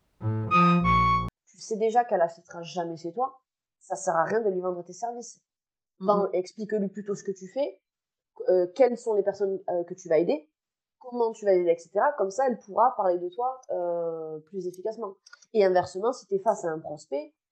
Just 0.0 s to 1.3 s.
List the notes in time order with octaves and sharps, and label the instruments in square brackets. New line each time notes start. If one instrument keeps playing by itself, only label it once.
[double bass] A2
[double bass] F3 [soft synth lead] D#6
[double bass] A#1 [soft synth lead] C#6